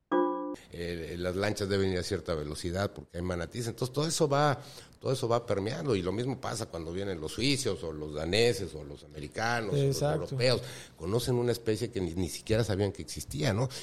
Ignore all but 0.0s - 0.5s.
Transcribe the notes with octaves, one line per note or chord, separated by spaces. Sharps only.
D4 F4 C5 D6